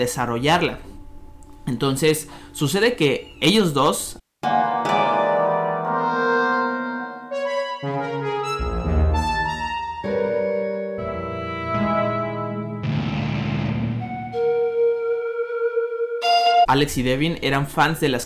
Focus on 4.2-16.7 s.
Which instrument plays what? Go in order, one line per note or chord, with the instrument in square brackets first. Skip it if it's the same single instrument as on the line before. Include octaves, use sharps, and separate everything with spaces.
[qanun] A#3 [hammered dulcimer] F4 B4 D5 [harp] F#5 G#5
[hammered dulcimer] D#3 E3 F#3 [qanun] G#3 D5 [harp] E5
[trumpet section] G3
[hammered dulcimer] A#3 B3 F#4 [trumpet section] A#4 C5
[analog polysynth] C#5
B5
C#3
A#4
G#4
E6
A#1
D#2
A5
A#5
[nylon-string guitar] G3 A#4 B4 [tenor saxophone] C#5
[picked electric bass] F2 A#2 [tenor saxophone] E4
[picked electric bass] A#2 D#3 [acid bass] G#3
[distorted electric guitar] D2 A#2
[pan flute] F#5
A#4
[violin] F5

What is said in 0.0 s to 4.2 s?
desarrollarla. Entonces, sucede que ellos dos,